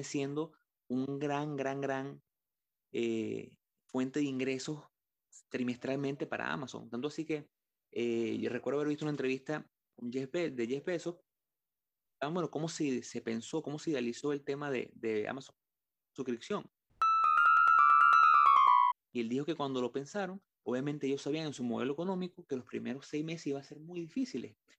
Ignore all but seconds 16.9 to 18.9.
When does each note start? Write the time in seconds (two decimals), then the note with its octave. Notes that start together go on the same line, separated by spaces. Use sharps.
17.02 E6
17.24 D#6
17.37 F6
17.46 E6
17.57 F6
17.68 E6
17.79 D6
17.90 E6
18.01 F6
18.13 E6
18.23 D#6
18.34 D6
18.46 C#6
18.56 C6
18.67 B5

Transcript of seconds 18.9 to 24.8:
Y él dijo que cuando lo pensaron, obviamente ellos sabían en su modelo económico que los primeros seis meses iba a ser muy difíciles,